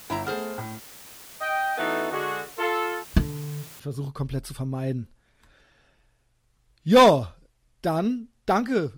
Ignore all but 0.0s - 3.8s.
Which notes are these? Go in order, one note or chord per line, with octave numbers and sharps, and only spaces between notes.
G1 E4 E5 A#5
A3 B3 G#4 C5 F6
A2
D#5 G5
E3 A3 B3 D#4 F#4 A4
D3 G#3 F#4
F4 A4
D3